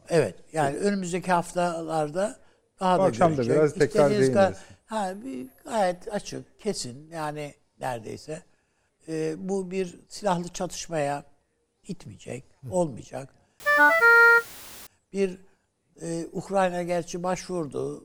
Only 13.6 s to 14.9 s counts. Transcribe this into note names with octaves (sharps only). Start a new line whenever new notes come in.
D5
D4
E5
A#4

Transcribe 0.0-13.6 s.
Evet. Yani önümüzdeki haftalarda daha Bu da akşam da görecek. biraz tekrar değiniriz. Ha, bir gayet açık, kesin yani neredeyse e, bu bir silahlı çatışmaya gitmeyecek, olmayacak.